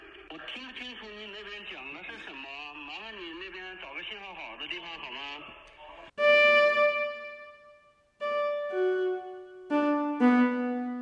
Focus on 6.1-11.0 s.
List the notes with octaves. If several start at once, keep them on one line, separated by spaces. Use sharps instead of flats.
D5
D5
F#4
D4
B3